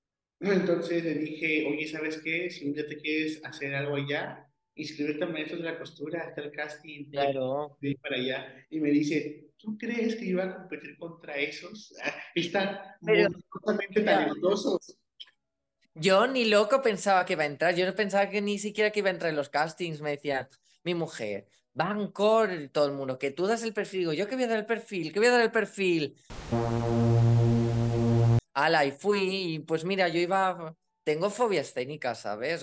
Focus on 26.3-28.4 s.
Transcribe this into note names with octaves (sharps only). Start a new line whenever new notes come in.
A#2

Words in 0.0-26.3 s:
Entonces le dije, oye, ¿sabes qué? Si un día te quieres hacer algo allá, inscríbete a Maestros de la Costura, hasta el casting, Claro. de ir para allá. Y me dice, ¿tú crees que iba a competir contra esos? Están Pero mira, talentosos. Yo ni loco pensaba que iba a entrar. Yo no pensaba que ni siquiera que iba a entrar en los castings. Me decían, mi mujer, Bancor, todo el mundo, que tú das el perfil. Digo, yo que voy a dar el perfil, que voy a dar el perfil.